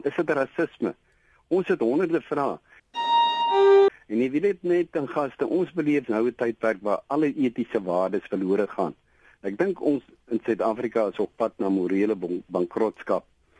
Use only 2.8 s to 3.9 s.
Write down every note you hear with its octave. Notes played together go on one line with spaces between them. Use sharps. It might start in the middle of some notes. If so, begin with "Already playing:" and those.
A#5
G4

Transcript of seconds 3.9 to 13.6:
en jy weet net in gaste ons beleef nou 'n tydperk waar alle etiese waardes verlore gaan. Ek dink ons in Suid-Afrika is op pad na morele bankrotskap.